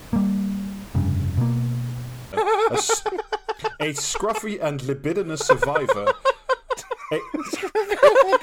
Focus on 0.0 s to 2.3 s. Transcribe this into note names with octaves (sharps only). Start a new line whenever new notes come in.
G3 A#3
F1 G2 C#3
B2 A#3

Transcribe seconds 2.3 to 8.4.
a, s- a scruffy and libidinous survivor. A,